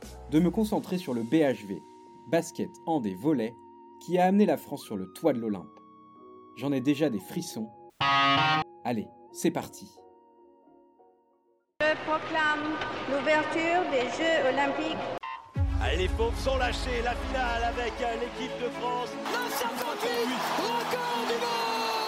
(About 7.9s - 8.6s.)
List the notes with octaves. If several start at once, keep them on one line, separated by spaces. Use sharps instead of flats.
C#3
D#3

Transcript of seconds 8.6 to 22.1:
Allez, c'est parti. Je proclame l'ouverture des Jeux Olympiques. Allez, les pauvres sont lâchés. La finale avec l'équipe de France. record du monde